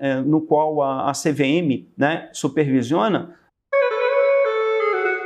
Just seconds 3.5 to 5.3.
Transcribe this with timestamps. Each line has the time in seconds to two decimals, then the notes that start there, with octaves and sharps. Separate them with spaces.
3.73 C#5
3.81 B4
3.91 A4
4.00 B4
4.09 C#5
4.45 A4
4.81 G#4
4.93 F#4
5.05 F#4